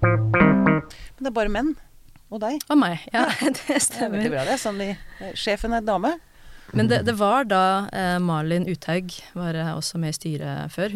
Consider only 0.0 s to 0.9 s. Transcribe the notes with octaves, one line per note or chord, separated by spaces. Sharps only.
A2 F3
F3
D#3 G3 C4
D#3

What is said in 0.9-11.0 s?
Men det er bare menn. Og deg. Og meg. Ja, det Det er bra, det. Sånn de, sjefen er dame. Men det, det var da eh, Malin Uthaug var eh, også med i styret før.